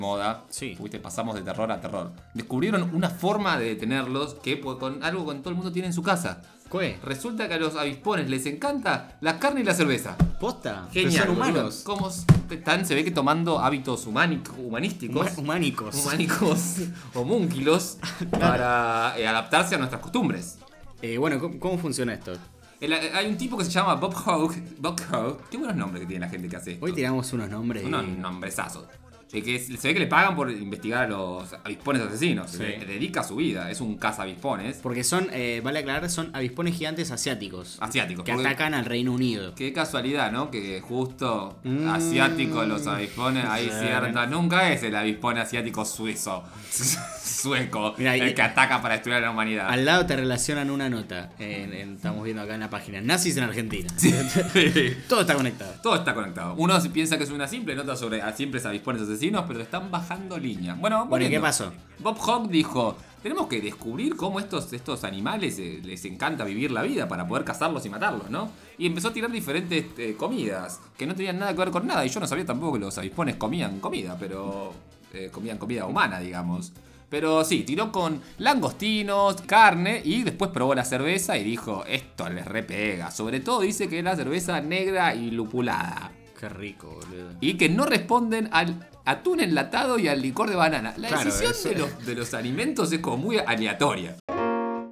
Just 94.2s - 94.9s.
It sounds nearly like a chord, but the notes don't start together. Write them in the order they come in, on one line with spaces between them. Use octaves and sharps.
C#4 F4 G4 A#3